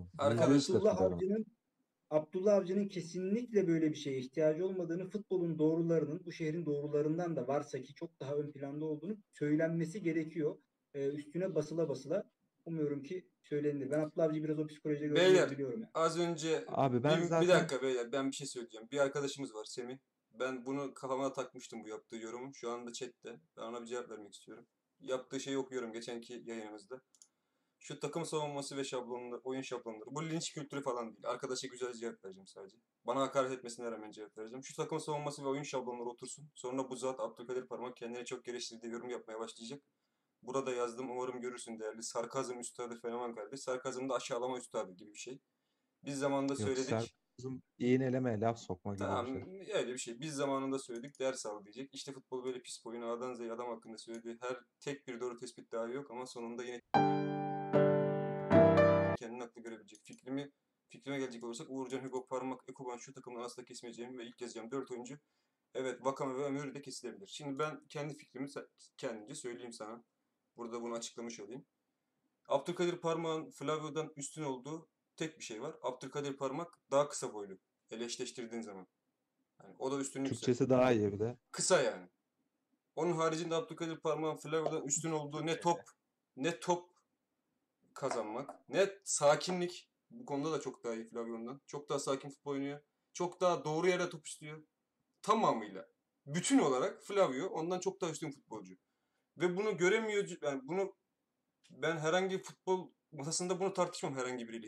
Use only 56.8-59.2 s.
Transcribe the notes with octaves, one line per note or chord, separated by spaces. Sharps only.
D3 G3 D4 G5
D3 G3 D4
G2 E3 A#3 E4 E5
D5